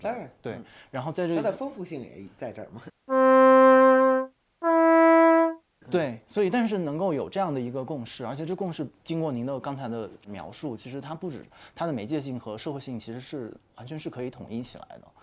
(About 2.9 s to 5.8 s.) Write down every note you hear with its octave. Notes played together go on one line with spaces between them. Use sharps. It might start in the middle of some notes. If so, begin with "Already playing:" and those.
C4
E4